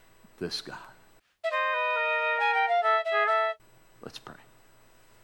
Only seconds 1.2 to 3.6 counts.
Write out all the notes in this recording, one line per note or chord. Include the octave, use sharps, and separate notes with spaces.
E5
C5 D#5
B4
A#4
G#5
G5
F5
A4 E5
E5
G#4
A4 E5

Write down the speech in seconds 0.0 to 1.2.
this God.